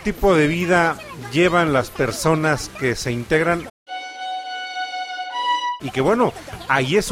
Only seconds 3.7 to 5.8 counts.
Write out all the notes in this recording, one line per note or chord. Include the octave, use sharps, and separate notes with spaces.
F#5
F#5
F#5
B5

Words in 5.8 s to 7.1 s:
Y que bueno, ahí es